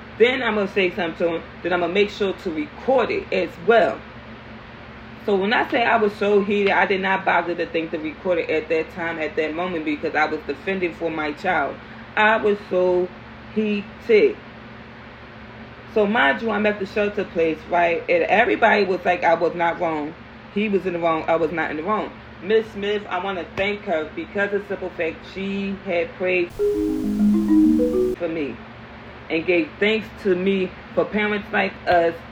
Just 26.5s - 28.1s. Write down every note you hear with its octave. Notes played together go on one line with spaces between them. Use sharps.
G#4
D#4
C4
G#3
G#3
E4
D#4
A#3
B4
F#4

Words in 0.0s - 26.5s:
then I'm going to say something to him. Then I'm going to make sure to record it as well. So when I say I was so heated, I did not bother to think to record it at that time, at that moment, because I was defending for my child. I was so heated. So mind you, I'm at the shelter place, right? And everybody was like, I was not wrong. He was in the wrong. I was not in the wrong. Miss Smith, I want to thank her because of the simple fact she had prayed